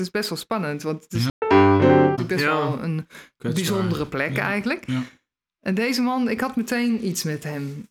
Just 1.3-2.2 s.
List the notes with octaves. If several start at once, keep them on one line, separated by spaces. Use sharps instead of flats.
A4
G2 G4
D3 F#3 C4
G4